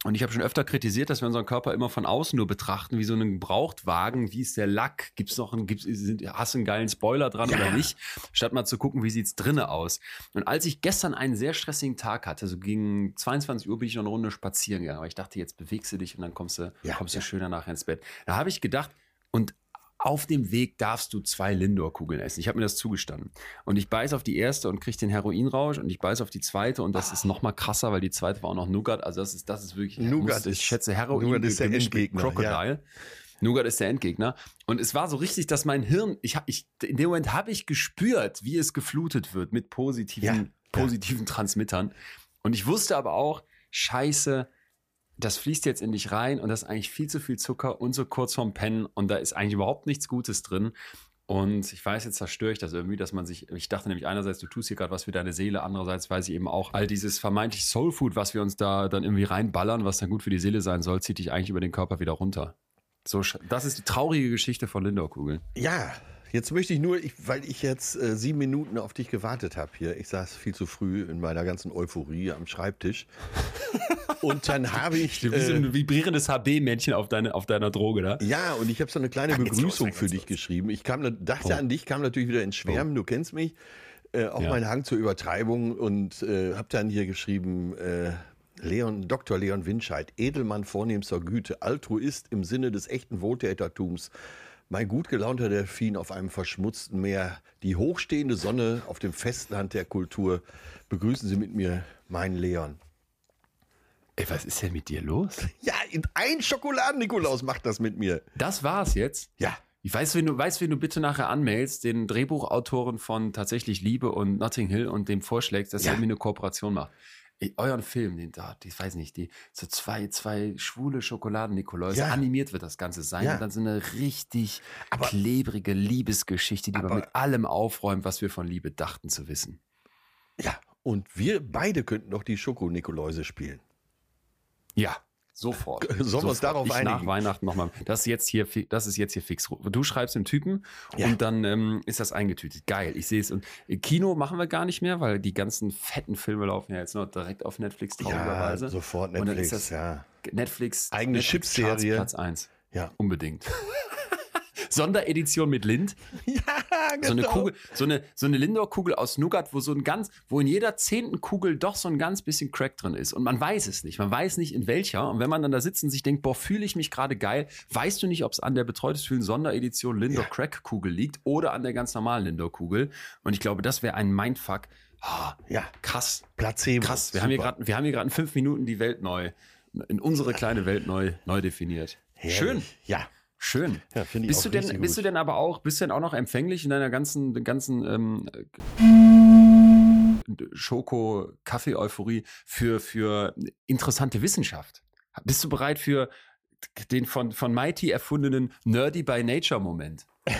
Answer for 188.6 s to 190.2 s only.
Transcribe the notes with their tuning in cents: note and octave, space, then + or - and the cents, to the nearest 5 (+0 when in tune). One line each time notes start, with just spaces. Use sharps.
A3 +30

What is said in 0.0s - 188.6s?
Und ich habe schon öfter kritisiert, dass wir unseren Körper immer von außen nur betrachten, wie so einen Gebrauchtwagen. Wie ist der Lack? Gibt's noch einen, gibt's, sind, hast du einen geilen Spoiler dran ja. oder nicht? Statt mal zu gucken, wie sieht's drinnen aus. Und als ich gestern einen sehr stressigen Tag hatte, so gegen 22 Uhr bin ich noch eine Runde spazieren gegangen, weil ich dachte, jetzt bewegst du dich und dann kommst du, ja, kommst du ja. schöner nachher ins Bett. Da habe ich gedacht, und auf dem Weg darfst du zwei Lindor-Kugeln essen. Ich habe mir das zugestanden. Und ich beiß auf die erste und krieg den Heroinrausch und ich beiß auf die zweite und das ah. ist noch mal krasser, weil die zweite war auch noch Nougat. Also das ist, das ist wirklich, Nougat muss, ich schätze Heroin Nougat ist der Endgegner. Crocodile. Ja. Nougat ist der Endgegner. Und es war so richtig, dass mein Hirn, ich, ich in dem Moment habe ich gespürt, wie es geflutet wird mit positiven, ja. positiven Transmittern. Und ich wusste aber auch, scheiße, das fließt jetzt in dich rein und das ist eigentlich viel zu viel Zucker und so kurz vorm Pennen und da ist eigentlich überhaupt nichts Gutes drin. Und ich weiß, jetzt zerstöre ich das irgendwie, dass man sich, ich dachte nämlich einerseits, du tust hier gerade was für deine Seele, andererseits weiß ich eben auch, all dieses vermeintlich Soulfood, was wir uns da dann irgendwie reinballern, was dann gut für die Seele sein soll, zieht dich eigentlich über den Körper wieder runter. So, das ist die traurige Geschichte von Lindor-Kugeln. Ja, Jetzt möchte ich nur, ich, weil ich jetzt äh, sieben Minuten auf dich gewartet habe hier. Ich saß viel zu früh in meiner ganzen Euphorie am Schreibtisch. Und dann habe ich. Du bist äh, ein vibrierendes HB-Männchen auf, deine, auf deiner Droge, da. Ja, und ich habe so eine kleine dann Begrüßung los, für dich los. geschrieben. Ich kam, dachte oh. an dich, kam natürlich wieder ins Schwärmen, oh. du kennst mich. Äh, auch ja. mein Hang zur Übertreibung und äh, habe dann hier geschrieben, äh, Leon, Dr. Leon Winscheid, Edelmann vornehmster Güte, Altruist im Sinne des echten Wohltätertums. Mein gut gelaunter Delfin auf einem verschmutzten Meer, die hochstehende Sonne auf dem Festland der Kultur. Begrüßen Sie mit mir meinen Leon. Ey, was ist denn mit dir los? Ja, ein Schokoladen-Nikolaus macht das mit mir. Das war's jetzt? Ja. Ich weiß, wenn du weißt, wenn du bitte nachher anmeldest, den Drehbuchautoren von tatsächlich Liebe und Notting Hill und dem vorschlägst, dass ja. er mir eine Kooperation macht. Ich, euren Film, den da, ich weiß nicht, die so zwei zwei schwule Schokoladen-Nikoläuse, ja. animiert wird das Ganze sein ja. und dann so eine richtig aber, klebrige Liebesgeschichte, die aber, man mit allem aufräumt, was wir von Liebe dachten zu wissen. Ja, und wir beide könnten doch die Schoko-Nikoläuse spielen. Ja, Sofort. Sollen wir uns darauf ich einigen? Nach Weihnachten nochmal. Das ist jetzt hier, das ist jetzt hier fix. Du schreibst dem Typen ja. und dann ähm, ist das eingetütet. Geil. Ich sehe es. Und Kino machen wir gar nicht mehr, weil die ganzen fetten Filme laufen ja jetzt noch direkt auf Netflix traurigerweise. Ja, sofort Netflix. ja. Netflix. Eigene Chipserie. Platz eins. Ja. Unbedingt. Sonderedition mit Lind. Ja, genau. So eine genau. Kugel, so eine, so eine Lindor-Kugel aus Nougat, wo so ein ganz, wo in jeder zehnten Kugel doch so ein ganz bisschen Crack drin ist. Und man weiß es nicht. Man weiß nicht in welcher. Und wenn man dann da sitzt und sich denkt, boah, fühle ich mich gerade geil, weißt du nicht, ob es an der betreutes Fühlen Sonderedition Lindor Crack Kugel liegt oder an der ganz normalen Lindor Kugel. Und ich glaube, das wäre ein Mindfuck. Oh, ja, krass. Placebo. Krass. Wir Super. haben hier gerade, wir haben hier gerade in fünf Minuten die Welt neu, in unsere kleine Welt neu, neu definiert. Herrlich. Schön. Ja. Schön. Ja, ich bist du denn, bist du denn aber auch, bist du denn auch noch empfänglich in deiner ganzen, ganzen ähm,